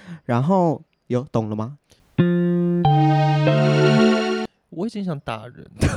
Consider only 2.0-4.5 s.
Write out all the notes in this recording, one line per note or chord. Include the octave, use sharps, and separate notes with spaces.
F3
D3 D#4 G5
A3 F#4 C5 E5 F6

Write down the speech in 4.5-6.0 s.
我已经想打人